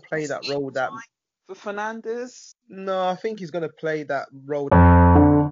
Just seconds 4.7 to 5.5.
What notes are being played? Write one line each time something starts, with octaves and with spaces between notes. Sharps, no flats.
F2
D3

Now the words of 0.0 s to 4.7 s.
play that role that. For Fernandes? No, I think he's going to play that role